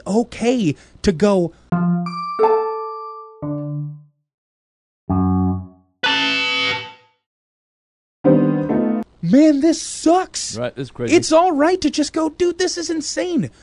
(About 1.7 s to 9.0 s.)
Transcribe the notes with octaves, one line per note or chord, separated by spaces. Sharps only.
F3
D6
A4 A5
D3
F#2
B4 A5
D#3 G3 B3 C4 D4 C5
A3 B3 D#4 F4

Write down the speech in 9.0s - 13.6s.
man this sucks Right, it's crazy. it's all right to just go, dude, this is insane.